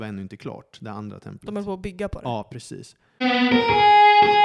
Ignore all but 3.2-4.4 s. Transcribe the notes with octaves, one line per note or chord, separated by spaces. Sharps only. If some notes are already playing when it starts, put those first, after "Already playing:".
Already playing: B3
A#4
G#4
G#4